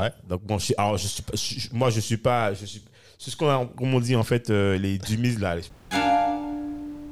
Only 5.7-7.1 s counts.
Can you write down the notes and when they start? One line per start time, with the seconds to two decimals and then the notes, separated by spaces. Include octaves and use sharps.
5.91 D4 A#4 F5 F#5 G#5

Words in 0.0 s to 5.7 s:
Ouais. Donc bon, je, suis- alors, je suis, pas- je- moi, je suis pas, je suis, c'est ce qu'on a, comme on dit en fait, euh, les dummies là, je sais